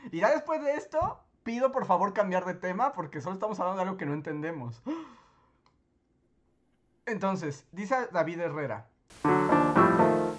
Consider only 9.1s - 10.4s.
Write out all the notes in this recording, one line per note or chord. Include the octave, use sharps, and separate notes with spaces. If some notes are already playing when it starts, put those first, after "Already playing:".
D3 F#3
D#2 F3 D4
F2 A2 G3 C#6 E6
D#3 F3 A3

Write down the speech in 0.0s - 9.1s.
Y ya después de esto, pido por favor cambiar de tema porque solo estamos hablando de algo que no entendemos. Entonces, dice David Herrera.